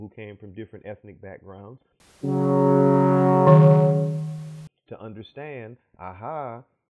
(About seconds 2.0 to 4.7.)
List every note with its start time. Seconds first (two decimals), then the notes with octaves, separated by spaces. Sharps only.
2.24 C#3 F#3
3.47 D#3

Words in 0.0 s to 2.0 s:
who came from different ethnic backgrounds,